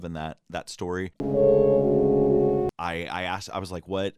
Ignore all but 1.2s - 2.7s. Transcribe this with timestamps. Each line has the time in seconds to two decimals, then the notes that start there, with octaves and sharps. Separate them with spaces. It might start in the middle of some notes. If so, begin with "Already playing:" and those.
Already playing: D2 C#3 G#3 C#4
1.34 A4 C#5
1.82 F#4
2.29 F#4